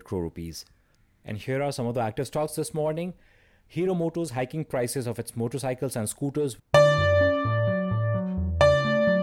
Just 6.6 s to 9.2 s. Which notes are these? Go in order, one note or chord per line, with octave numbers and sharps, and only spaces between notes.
D3 D5
F#2
C#4
A2
F#3
A2
F#3
E2
C#3 D5
A3
F#3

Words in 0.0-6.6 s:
crore rupees. And here are some of the active stocks this morning. Hero Motors hiking prices of its motorcycles and scooters